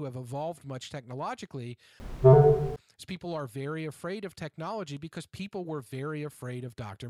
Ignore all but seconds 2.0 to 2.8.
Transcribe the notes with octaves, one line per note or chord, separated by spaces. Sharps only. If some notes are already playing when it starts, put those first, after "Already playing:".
C3
D3